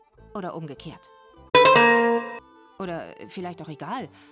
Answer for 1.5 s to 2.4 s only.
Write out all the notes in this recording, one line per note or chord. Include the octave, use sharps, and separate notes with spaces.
B4
C5
A#3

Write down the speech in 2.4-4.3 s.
Oder vielleicht auch egal.